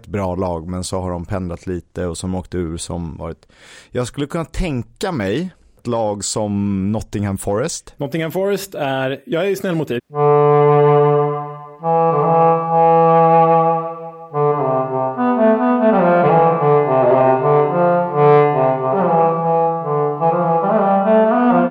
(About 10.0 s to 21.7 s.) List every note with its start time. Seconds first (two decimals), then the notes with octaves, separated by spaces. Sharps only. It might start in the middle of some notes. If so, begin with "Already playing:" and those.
10.13 D3
11.82 E3
12.12 D3
12.23 E3
12.66 E3
14.33 D3
14.52 D3
14.61 C3
14.88 C3
15.17 B3
15.37 A3
15.59 B3
15.81 A3
15.92 G3
16.00 F3
16.23 D3
16.29 E3
16.57 D3
16.85 C3
17.05 B2
17.13 C3
17.41 D3
17.68 F3
18.11 D3
18.52 C3
18.81 C3
18.94 G3
19.01 F3
19.08 E3
19.37 E3
19.79 D3
20.21 E3
20.32 F3
20.43 E3
20.63 G3
20.70 A3
20.79 G3
21.05 A3
21.25 A3
21.33 B3
21.52 F3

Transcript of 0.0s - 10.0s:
ett bra lag men så har de pendlat lite och som åkte ur som varit... Jag skulle kunna tänka mig ett lag som Nottingham Forest. Nottingham Forest är, jag är snäll mot dig,